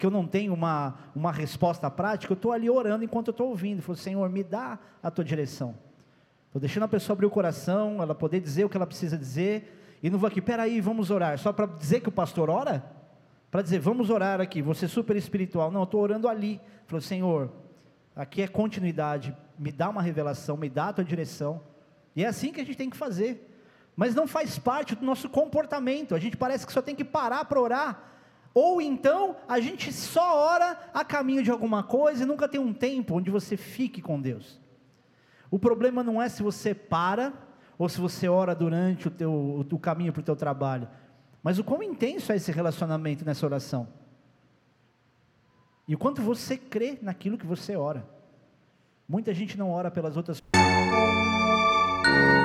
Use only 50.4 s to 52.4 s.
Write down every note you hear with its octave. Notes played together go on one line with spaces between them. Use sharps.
F#2 A5 C#7
A3 D6
C#2 A#5 F#6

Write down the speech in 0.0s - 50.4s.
que eu não tenho uma, uma resposta prática, eu estou ali orando enquanto eu estou ouvindo. Falo, Senhor, me dá a tua direção. Estou deixando a pessoa abrir o coração, ela poder dizer o que ela precisa dizer, E não vou aqui, peraí, vamos orar, só para dizer que o pastor ora? Para dizer, vamos orar aqui, você super espiritual. Não, eu estou orando ali. Falou, Senhor, aqui é continuidade, me dá uma revelação, me dá a tua direção. E é assim que a gente tem que fazer. Mas não faz parte do nosso comportamento. A gente parece que só tem que parar para orar. Ou então a gente só ora a caminho de alguma coisa e nunca tem um tempo onde você fique com Deus. O problema não é se você para ou se você ora durante o, teu, o caminho para o teu trabalho, mas o quão intenso é esse relacionamento nessa oração. E o quanto você crê naquilo que você ora. Muita gente não ora pelas outras